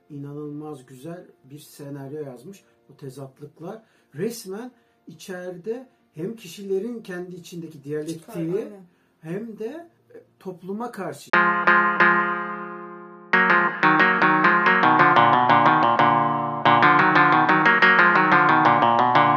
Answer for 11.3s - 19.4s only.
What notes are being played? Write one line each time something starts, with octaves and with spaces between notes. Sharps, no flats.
F3 G#3
F3 G#3
F3 G#3
F#3 A#3
F3 G#3
D#3 F#3
F#3 A#3
D#3 F#3
F3 G#3
F#3 A#3
B2 D#3
D3 F3
A#2 D3
B2
A#2 D3
B2 D#3
A#2
A#2 D3
A#2 D3
D3 F3
D#3 F#3
D3 F3
B2 D#3
D#3 F#3
F#3 A#3
F#3 A#3
F3 G#3
D#3 F#3
D3 F3
B2 D#3
A#2 D3
A#2
B2
A#2 D3